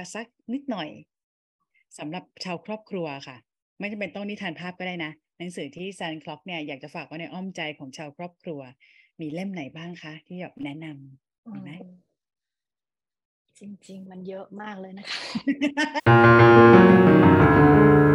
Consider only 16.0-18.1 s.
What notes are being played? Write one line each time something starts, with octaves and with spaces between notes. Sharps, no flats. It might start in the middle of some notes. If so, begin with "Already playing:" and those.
A#2
A#2
A#2
A#3
F#3
F#3
D#3
F#2
D2
D3
G#3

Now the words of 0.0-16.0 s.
สักนิดหน่อยสำหรับชาวครอบครัวค่ะไม่จำเป็นต้องนิทานภาพก็ได้นะ หนังสือที่ซันคล็อกเนี่ยอยากจะฝากไว้ในอ้อมใจของชาวครอบครัวมีเล่มไหนบ้างคะ ที่อยากแนะนำมีไหมจริง ๆ มันเยอะมากเลยนะคะ